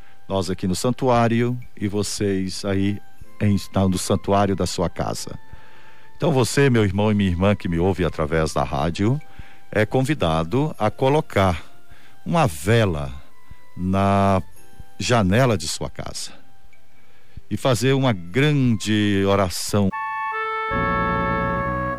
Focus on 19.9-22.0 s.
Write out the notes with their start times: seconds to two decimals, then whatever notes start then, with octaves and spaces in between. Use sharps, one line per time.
19.92 A5 C#6
20.33 A4
20.71 E1 A#1 B2 C#5
21.65 B1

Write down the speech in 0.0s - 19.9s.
Nós aqui no santuário e vocês aí em, no santuário da sua casa. Então você, meu irmão e minha irmã que me ouve através da rádio, é convidado a colocar uma vela na janela de sua casa e fazer uma grande oração,